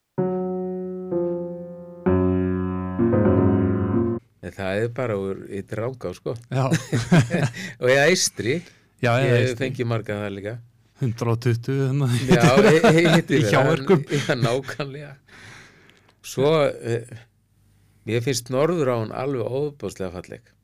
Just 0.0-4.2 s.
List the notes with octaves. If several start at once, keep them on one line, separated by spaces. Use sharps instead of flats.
F#3
F3
F#2
A#2
G#2
F#2
G#2
A#2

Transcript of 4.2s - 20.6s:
en það er bara úr eitt rángá sko. Og ég æstri já, ég hef fengið marga það líka. 120 þannig Já, Í hjáverkum. Já, nákvæmlega. Svo uh, Mér finnst norður á hún alveg óbáslega falleg.